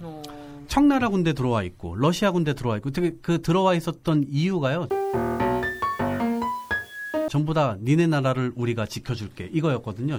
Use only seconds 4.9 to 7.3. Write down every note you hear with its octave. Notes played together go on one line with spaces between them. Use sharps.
G4
D#1
B1
A6
C#6
G1
A#3
B5
G#6
D#4